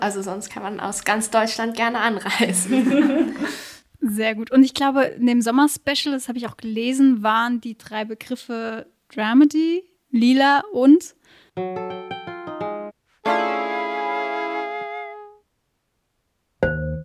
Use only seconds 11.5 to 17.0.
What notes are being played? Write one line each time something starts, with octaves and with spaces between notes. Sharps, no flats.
F#3
A4
G5
G5
F4
D#4
G#3
A3 C#4 D4 E4 F4 G#4 F5
D#2 C5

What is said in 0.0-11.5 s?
Also sonst kann man aus ganz Deutschland gerne anreisen. Sehr gut. Und ich glaube, in dem Sommer-Special, das habe ich auch gelesen, waren die drei Begriffe Dramedy, Lila und